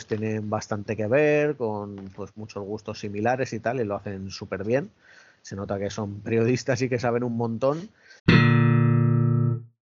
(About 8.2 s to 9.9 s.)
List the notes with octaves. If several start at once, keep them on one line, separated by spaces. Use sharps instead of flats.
A#2 D3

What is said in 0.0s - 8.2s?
tienen bastante que ver, con pues muchos gustos similares y tal, y lo hacen súper bien. Se nota que son periodistas y que saben un montón.